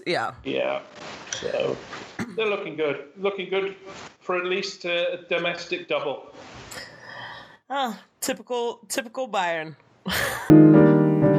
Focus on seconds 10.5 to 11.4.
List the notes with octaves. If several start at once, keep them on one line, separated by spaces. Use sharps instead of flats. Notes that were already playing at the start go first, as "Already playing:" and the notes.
Already playing: D#3 F3 G#3 D4 D#4 F4
G3 A#3 D4
D3 G3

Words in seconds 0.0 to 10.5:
Yeah. Yeah. So they're looking good. Looking good for at least a domestic double. Oh, typical, typical Bayern.